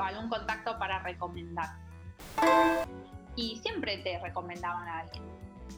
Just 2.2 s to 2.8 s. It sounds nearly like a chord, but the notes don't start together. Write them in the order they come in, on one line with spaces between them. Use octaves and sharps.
A4 E4 C5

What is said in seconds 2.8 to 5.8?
Y siempre te recomendaban a alguien.